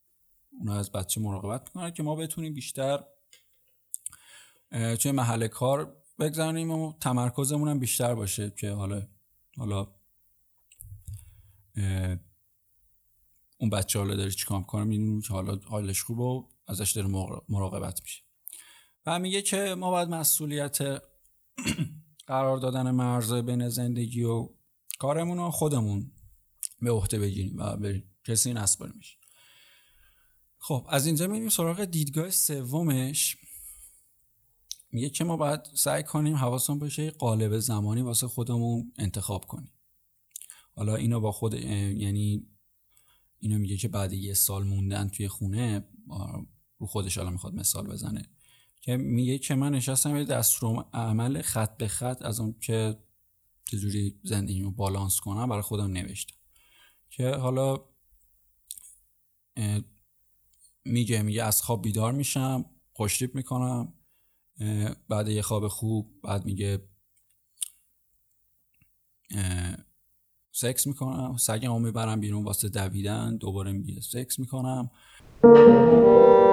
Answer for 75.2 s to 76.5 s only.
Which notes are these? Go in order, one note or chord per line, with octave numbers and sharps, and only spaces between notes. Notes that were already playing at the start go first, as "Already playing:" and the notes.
D3 A#3
C#3
A#3
E3
A#3
G3
B4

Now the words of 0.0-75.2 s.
اونا از بچه مراقبت می‌کنن که ما بتونیم بیشتر توی محل کار بگذاریم و تمرکزمون هم بیشتر باشه که حالا حالا اون بچه حالا داره چیکار می‌کنه می‌دونیم که حالا حالش خوبه و ازش داره مراقبت میشه. و میگه که ما باید مسئولیت قرار دادن مرز بین زندگی و کارمون رو خودمون به عهده بگیریم و به کسی نسپاریمش خب از اینجا میریم سراغ دیدگاه سومش. میگه که ما باید سعی کنیم حواسمون باشه قالب زمانی واسه خودمون انتخاب کنیم. حالا اینو با خود یعنی اینو میگه که بعد یه سال موندن توی خونه رو خودش حالا می‌خواد مثال بزنه. که میگه که من نشستم یه دستور عمل خط به خط از اون که چجوری زندگی رو بالانس کنم برای خودم نوشتم. که حالا میگه میگه از خواب بیدار میشم خوشتیپ می‌کنم بعد یه خواب خوب بعد میگه سکس می‌کنم سگم می‌برم بیرون واسه دویدن دوباره میگه سکس می‌کنم.